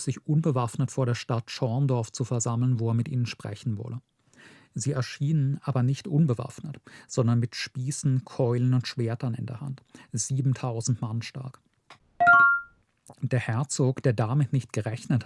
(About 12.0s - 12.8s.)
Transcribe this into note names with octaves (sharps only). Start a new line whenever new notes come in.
F5
F6
C#6
F6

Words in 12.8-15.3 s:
Der Herzog, der damit nicht gerechnet